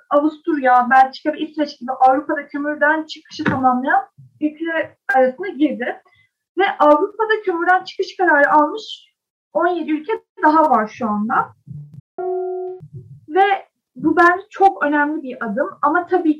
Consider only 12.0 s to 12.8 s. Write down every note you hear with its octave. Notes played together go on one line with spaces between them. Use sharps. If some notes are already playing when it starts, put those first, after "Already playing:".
F#4 F5